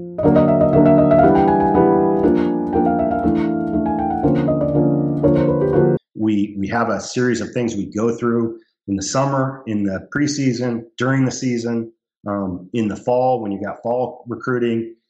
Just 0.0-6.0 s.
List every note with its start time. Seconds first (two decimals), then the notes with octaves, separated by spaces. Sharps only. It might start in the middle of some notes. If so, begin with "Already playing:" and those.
Already playing: F3
0.18 D#5
0.23 D3 F#3 A#3 D4 D5
0.36 D#5
0.48 E5
0.61 D#5
0.73 D3 F#3 A#3 D4 E5
0.86 E5
0.98 D#5
1.11 E5
1.18 F5
1.23 E3 G3 B3 D4 F#5
1.35 G5
1.48 G#5
1.60 G#5
1.74 E3 G3 B3 D4
2.23 F3 A#3 D4
2.73 F3 A#3 D4 G5
2.86 F5
2.99 E5
3.11 F5
3.23 E3 A3 D4
3.73 E3 A3 D4
3.86 G#5
3.99 G5
4.10 F#5
4.23 D3 F3 A#3 C#4 C5
4.48 D#5
4.61 D5
4.73 D3 F3 A#3 C#4
5.23 D3 F3 A#3 D4 C#5
5.36 C5
5.48 B4
5.61 G4
5.73 D3 F3 A#3 D4 F#4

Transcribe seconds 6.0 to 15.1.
We, we have a series of things we go through in the summer, in the preseason, during the season, um, in the fall when you got fall recruiting.